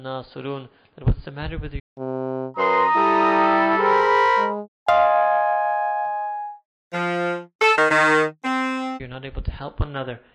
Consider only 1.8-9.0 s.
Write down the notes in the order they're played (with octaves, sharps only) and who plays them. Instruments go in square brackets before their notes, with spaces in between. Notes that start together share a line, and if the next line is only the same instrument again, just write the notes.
[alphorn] C3
[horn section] F#2 C6 [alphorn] B4 [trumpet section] A#5 D#6
[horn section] G3 A4 [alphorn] E4
[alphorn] G#4 [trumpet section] A#4 C5 B5
[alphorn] G#3
[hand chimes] D#5 C6 D#6 [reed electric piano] F5 [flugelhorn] G#5
[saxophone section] F3
A4
D#3
D#3
C4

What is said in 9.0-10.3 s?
You're not able to help one another.